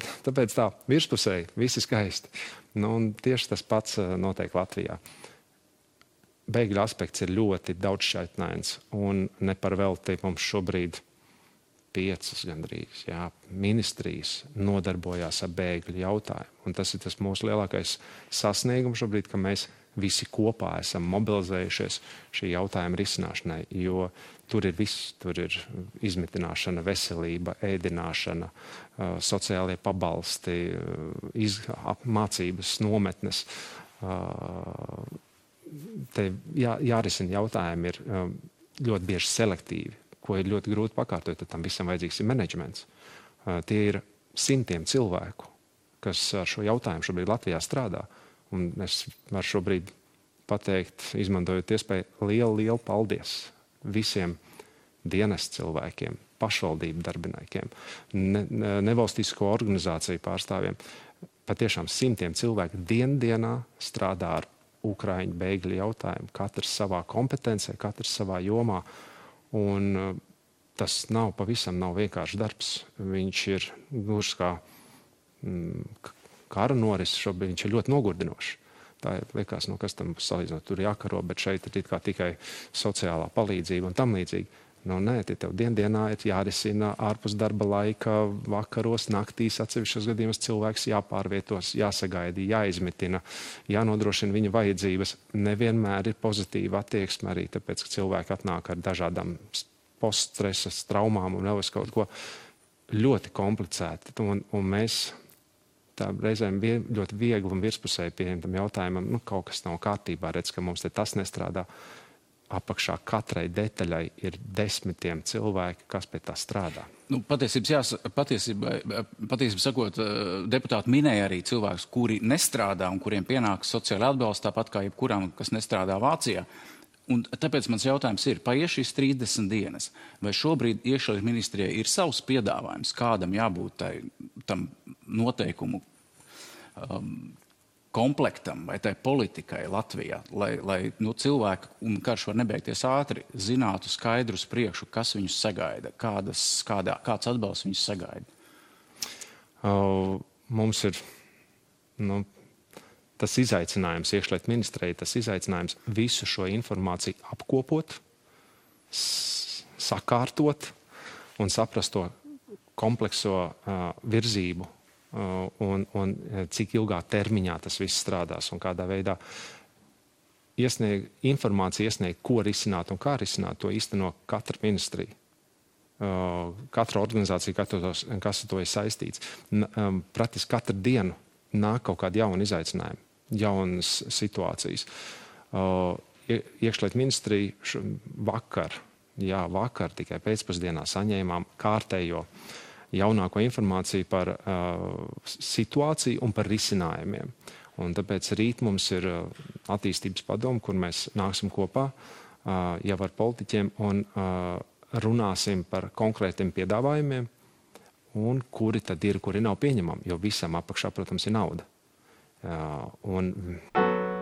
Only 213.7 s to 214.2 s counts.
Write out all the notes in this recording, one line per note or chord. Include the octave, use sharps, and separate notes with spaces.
F#3 B3 F#4 A4